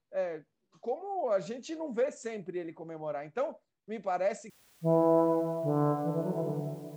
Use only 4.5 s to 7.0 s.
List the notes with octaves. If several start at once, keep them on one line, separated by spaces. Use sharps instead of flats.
E3
D3
E3
E3
F#3
E3
D3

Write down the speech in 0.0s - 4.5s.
é, como a gente não vê sempre ele comemorar. Então, me parece